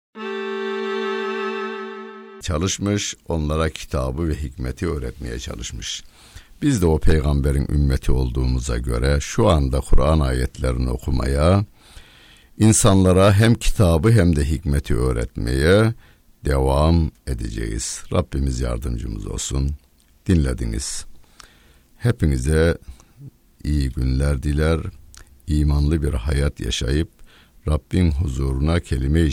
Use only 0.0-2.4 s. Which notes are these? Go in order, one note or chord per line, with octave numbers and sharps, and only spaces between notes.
A3 G4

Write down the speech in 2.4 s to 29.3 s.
çalışmış, onlara kitabı ve hikmeti öğretmeye çalışmış. Biz de o peygamberin ümmeti olduğumuza göre şu anda Kur'an ayetlerini okumaya, insanlara hem kitabı hem de hikmeti öğretmeye devam edeceğiz. Rabbimiz yardımcımız olsun. Dinlediniz. Hepinize iyi günler diler, imanlı bir hayat yaşayıp Rabbin huzuruna kelime-i